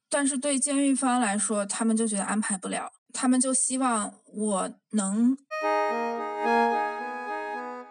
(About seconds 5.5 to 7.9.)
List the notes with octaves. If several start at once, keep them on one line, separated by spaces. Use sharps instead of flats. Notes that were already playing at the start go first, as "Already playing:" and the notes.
Already playing: D#5
D#4 G#4
A#3
D#4 G#4
A#3 G#5
D#4 G#4
B3
D#4 G#4
B3